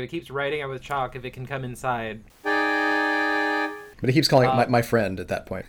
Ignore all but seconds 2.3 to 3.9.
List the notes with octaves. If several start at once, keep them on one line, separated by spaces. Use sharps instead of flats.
D#4 G#4 D5 G5